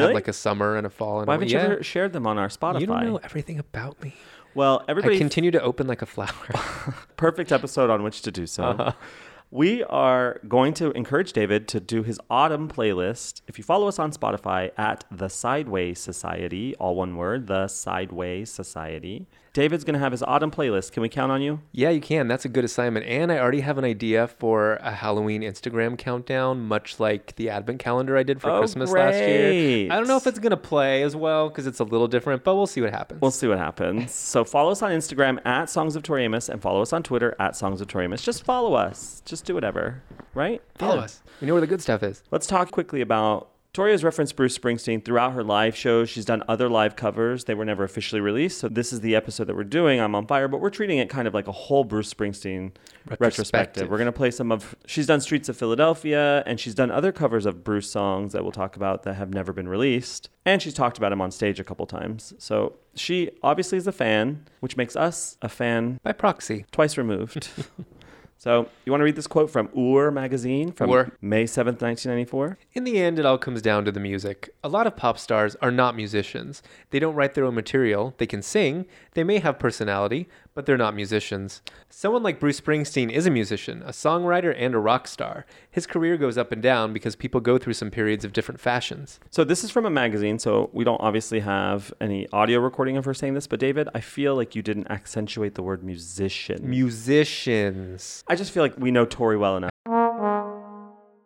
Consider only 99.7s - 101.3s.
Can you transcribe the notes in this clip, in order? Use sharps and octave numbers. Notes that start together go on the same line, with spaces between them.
A#3
G#3